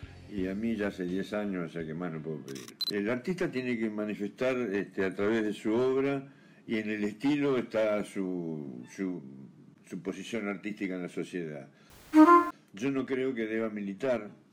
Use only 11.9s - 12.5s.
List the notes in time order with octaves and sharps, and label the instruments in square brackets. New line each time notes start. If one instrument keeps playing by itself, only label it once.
[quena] D#4
F4